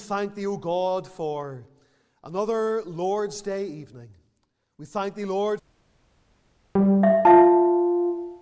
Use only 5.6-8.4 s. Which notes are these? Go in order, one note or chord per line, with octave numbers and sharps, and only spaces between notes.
G3
E5
F4 E5 A5